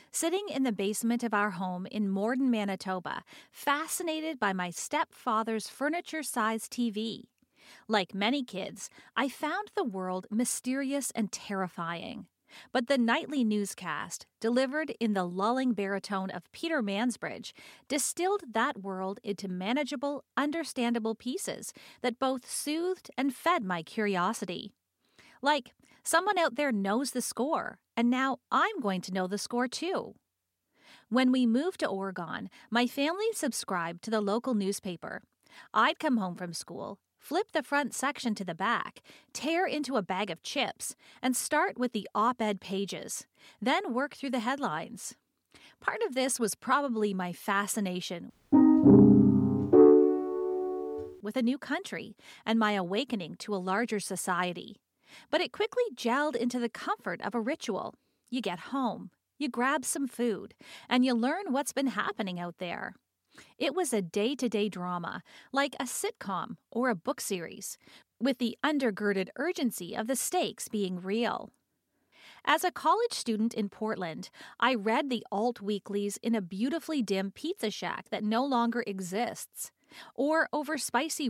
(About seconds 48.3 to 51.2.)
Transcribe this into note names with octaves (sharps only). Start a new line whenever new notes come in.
C4 D#4
G2 C3 G#3
D4 F#4 A4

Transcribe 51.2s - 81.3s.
with a new country and my awakening to a larger society. But it quickly gelled into the comfort of a ritual. You get home, you grab some food, and you learn what's been happening out there. It was a day to day drama, like a sitcom or a book series, with the undergirded urgency of the stakes being real. As a college student in Portland, I read the alt weeklies in a beautifully dim pizza shack that no longer exists, or over spicy